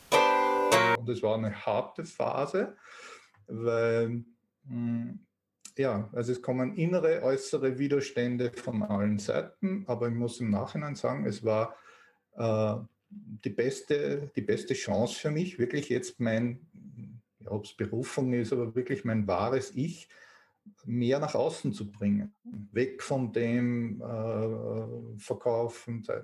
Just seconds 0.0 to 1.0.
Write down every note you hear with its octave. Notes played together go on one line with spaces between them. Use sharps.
B3 D4 G4 C5
A#2 F#3 A#3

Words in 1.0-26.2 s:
Und es war eine harte Phase, weil hm, ja, also es kommen innere, äußere Widerstände von allen Seiten, aber ich muss im Nachhinein sagen, es war äh, die, beste, die beste Chance für mich, wirklich jetzt mein, ja, ob es Berufung ist, aber wirklich mein wahres Ich mehr nach außen zu bringen. Weg von dem äh, Verkaufen.